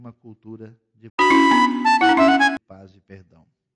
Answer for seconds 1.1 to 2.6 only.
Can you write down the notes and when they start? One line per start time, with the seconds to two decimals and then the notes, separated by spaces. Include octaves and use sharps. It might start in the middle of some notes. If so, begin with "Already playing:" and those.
1.19 D4 F#4 B5
1.30 C#4 E4
1.51 B3 D4
1.85 A5
2.01 E4 F#5
2.09 D4
2.17 C#4 E5
2.28 F#5
2.39 G#5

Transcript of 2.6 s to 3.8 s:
paz e perdão.